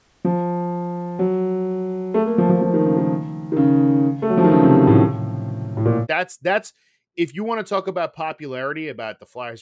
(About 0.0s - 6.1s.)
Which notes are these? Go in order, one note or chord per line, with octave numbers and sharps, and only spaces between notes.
F3
F#3
A3
A#3
F3
F3
F3
D#3
C#3
D#3
D#3
C#3
A3
F#3
F3
D#3
C#3
C3
A2
A2
A#2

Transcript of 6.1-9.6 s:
that's that's if you want to talk about popularity about the Flyers